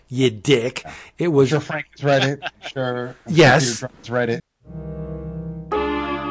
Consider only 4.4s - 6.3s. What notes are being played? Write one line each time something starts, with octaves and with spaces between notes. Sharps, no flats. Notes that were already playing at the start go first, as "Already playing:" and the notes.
C2 D#3 E3
C#2 D4 F4 G#4